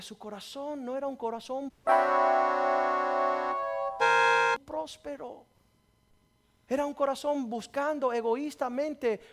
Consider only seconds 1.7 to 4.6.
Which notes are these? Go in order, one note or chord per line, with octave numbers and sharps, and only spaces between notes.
C4 D4 F#4 C#5 E5 G5 B5
D#3 A#4 C5 G#5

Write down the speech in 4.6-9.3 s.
próspero. Era un corazón buscando egoístamente